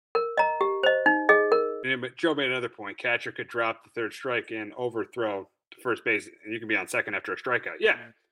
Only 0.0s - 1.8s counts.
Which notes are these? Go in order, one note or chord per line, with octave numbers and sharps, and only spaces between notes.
A#4
D#5 A#5
G4
C5 D#5
D#4
G#4 D#5
A#4